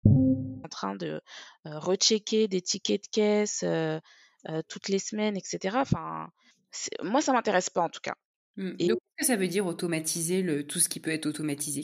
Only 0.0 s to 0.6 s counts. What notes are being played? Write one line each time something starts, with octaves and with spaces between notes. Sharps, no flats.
G#2
C#3
C4